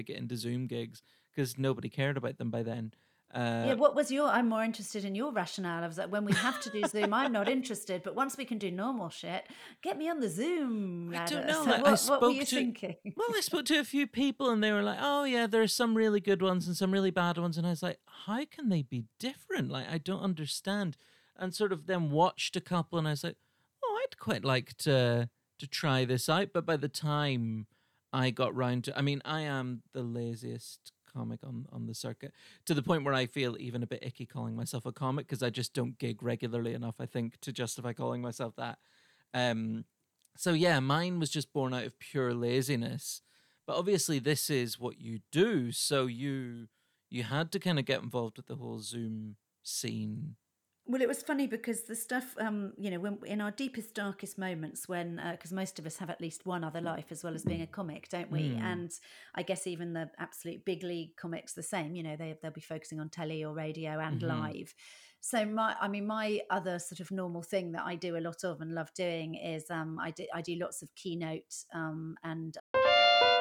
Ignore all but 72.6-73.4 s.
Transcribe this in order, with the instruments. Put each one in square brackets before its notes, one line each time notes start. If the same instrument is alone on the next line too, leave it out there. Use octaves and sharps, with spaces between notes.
[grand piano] C5
[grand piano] D5 [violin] F5
[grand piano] B4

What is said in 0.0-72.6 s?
get into Zoom gigs because nobody cared about them by then. Uh, yeah, what was your? I'm more interested in your rationale. I was like, when we have to do Zoom, I'm not interested. But once we can do normal shit, get me on the Zoom. Ladder. I don't know. So like, what, I spoke what were you to, thinking? Well, I spoke to a few people, and they were like, "Oh yeah, there are some really good ones and some really bad ones." And I was like, "How can they be different? Like, I don't understand." And sort of then watched a couple, and I was like, "Oh, I'd quite like to." To try this out. But by the time I got round to, I mean, I am the laziest comic on on the circuit to the point where I feel even a bit icky calling myself a comic because I just don't gig regularly enough. I think to justify calling myself that. Um, so yeah, mine was just born out of pure laziness. But obviously, this is what you do. So you you had to kind of get involved with the whole Zoom scene well, it was funny because the stuff, um, you know, when in our deepest, darkest moments, when because uh, most of us have at least one other life as well as being a comic, don't we? Mm. And I guess even the absolute big league comics, the same. You know, they they'll be focusing on telly or radio and mm-hmm. live. So my i mean my other sort of normal thing that i do a lot of and love doing is um, I, do, I do lots of keynote um, and